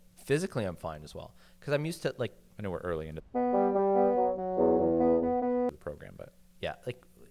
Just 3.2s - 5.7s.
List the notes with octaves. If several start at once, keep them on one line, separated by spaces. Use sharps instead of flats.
B3
G3
G3
B3
F#3
F#3
E2
E2
B3
B3
B3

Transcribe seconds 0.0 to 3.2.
Physically, I'm fine as well because I'm used to like I know we're early into